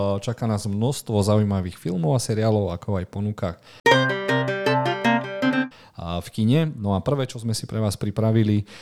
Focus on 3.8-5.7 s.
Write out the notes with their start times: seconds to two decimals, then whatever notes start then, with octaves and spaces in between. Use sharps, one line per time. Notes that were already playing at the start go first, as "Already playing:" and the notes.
3.86 A#4
3.91 C3 C5
4.09 G3
4.28 C3 A#4
4.48 G3
4.66 C3 A4
4.85 G3 F4
5.04 C3 A#3
5.24 G3
5.42 D3 C4
5.53 C4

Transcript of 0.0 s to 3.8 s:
Čaká nás množstvo zaujímavých filmov a seriálov, ako aj ponúkach